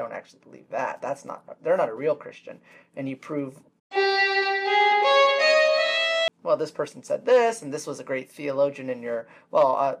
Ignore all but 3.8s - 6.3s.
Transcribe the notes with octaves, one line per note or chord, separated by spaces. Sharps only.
G4
G#4
C#5
D#5
E5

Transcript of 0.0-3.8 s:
don't actually believe that. That's not. They're not a real Christian." And you prove,